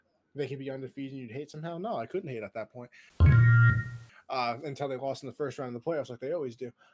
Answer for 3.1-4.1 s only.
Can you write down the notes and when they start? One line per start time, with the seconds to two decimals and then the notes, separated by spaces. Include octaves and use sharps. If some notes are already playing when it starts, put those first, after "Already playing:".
3.20 F2
3.26 C#3
3.32 A#2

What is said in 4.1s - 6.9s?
uh, until they lost in the first round of the playoffs, like they always do.